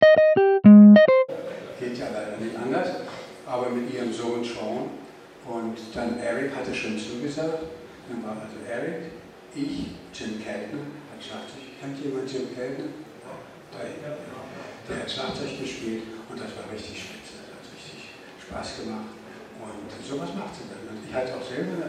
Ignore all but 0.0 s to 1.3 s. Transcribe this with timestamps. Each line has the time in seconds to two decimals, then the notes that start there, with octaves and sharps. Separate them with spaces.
0.02 D#5
0.18 D#5
0.37 G4
0.66 G#3
0.96 D#5
1.08 C5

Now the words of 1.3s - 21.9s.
Geht ja leider nicht anders. Aber mit ihrem Sohn Sean. Und dann Eric hatte schon zugesagt. Dann war also Eric, ich, Jim Keltner, hat Schlagzeug. Kennt jemand Jim Keltner? Da, der hat Schlagzeug gespielt und das war richtig spitze. Das hat richtig Spaß gemacht. Und sowas macht sie dann. Und ich hatte auch selber.